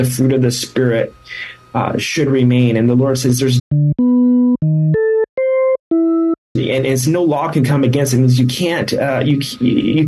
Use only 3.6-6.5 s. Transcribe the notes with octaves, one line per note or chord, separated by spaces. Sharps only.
D3
B3
D#3
A4
C5
E4